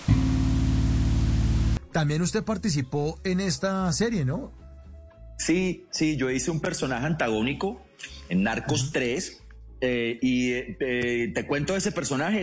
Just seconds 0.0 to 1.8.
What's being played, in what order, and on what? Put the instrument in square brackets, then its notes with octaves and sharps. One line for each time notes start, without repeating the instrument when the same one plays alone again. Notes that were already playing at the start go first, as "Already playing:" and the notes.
[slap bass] A1 D2 F#3 C4